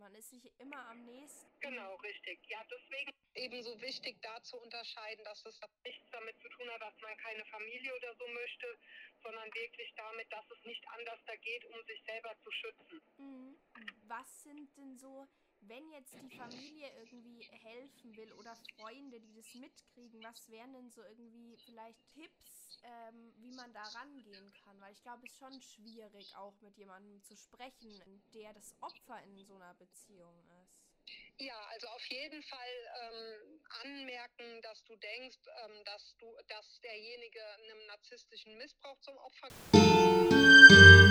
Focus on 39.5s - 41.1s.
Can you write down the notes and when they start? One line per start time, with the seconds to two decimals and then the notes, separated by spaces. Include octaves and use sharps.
39.73 F#3 F4 A4
40.31 C#4 G6
40.69 F#2 G3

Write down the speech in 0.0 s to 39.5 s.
Man ist sich immer am nächsten. Genau, richtig. Ja, deswegen ebenso wichtig, da zu unterscheiden, dass es nichts damit zu tun hat, dass man keine Familie oder so möchte, sondern wirklich damit, dass es nicht anders da geht, um sich selber zu schützen. Mhm. Was sind denn so, wenn jetzt die Familie irgendwie helfen will oder Freunde, die das mitkriegen, was wären denn so irgendwie vielleicht Tipps, ähm, wie man da rangehen kann? Weil ich glaube, es ist schon schwierig, auch mit jemandem zu sprechen, der das Opfer in so einer Beziehung ist. Ja, also auf jeden Fall ähm, anmerken, dass du denkst, ähm, dass du, dass derjenige einem narzisstischen Missbrauch zum Opfer